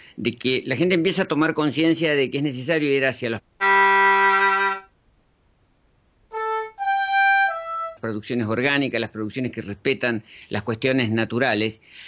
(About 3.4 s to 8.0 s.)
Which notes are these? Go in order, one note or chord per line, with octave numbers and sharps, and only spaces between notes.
G3
A4
G5
E5